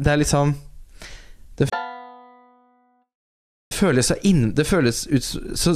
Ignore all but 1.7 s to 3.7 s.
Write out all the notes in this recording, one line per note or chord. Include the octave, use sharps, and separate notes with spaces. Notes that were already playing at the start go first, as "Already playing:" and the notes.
B3 F5 A5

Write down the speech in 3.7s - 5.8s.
føles så inn, det føles ut så,